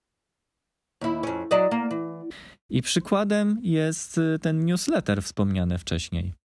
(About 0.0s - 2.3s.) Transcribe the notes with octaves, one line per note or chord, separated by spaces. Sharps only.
D#2 E4
F2 C#4
F#3 D5 D#5
A#3
E3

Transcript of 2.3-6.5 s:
I przykładem jest e, ten newsletter wspomniany wcześniej.